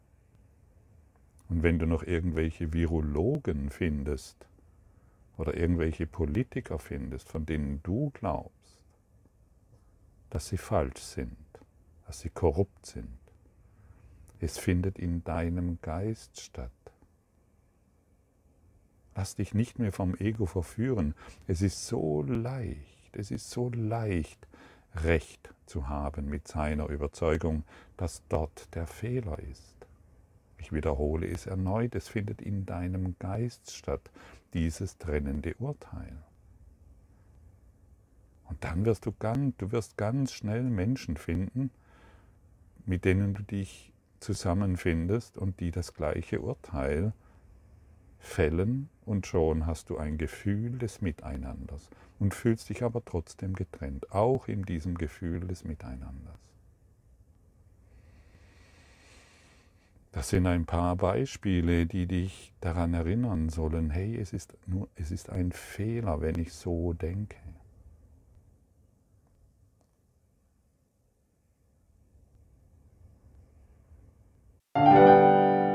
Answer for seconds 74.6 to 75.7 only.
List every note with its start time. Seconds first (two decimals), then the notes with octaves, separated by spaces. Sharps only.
74.75 D3 F5
74.86 G5
74.91 G3 B3 F#5
75.07 D3 G5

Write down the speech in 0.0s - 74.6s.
Und wenn du noch irgendwelche Virologen findest oder irgendwelche Politiker findest, von denen du glaubst, dass sie falsch sind, dass sie korrupt sind, es findet in deinem Geist statt. Lass dich nicht mehr vom Ego verführen. Es ist so leicht, es ist so leicht, Recht zu haben mit seiner Überzeugung, dass dort der Fehler ist. Ich wiederhole es erneut, es findet in deinem Geist statt, dieses trennende Urteil. Und dann wirst du ganz, du wirst ganz schnell Menschen finden, mit denen du dich zusammenfindest und die das gleiche Urteil fällen und schon hast du ein Gefühl des Miteinanders und fühlst dich aber trotzdem getrennt, auch in diesem Gefühl des Miteinanders. Das sind ein paar Beispiele, die dich daran erinnern sollen, hey, es ist, nur, es ist ein Fehler, wenn ich so denke.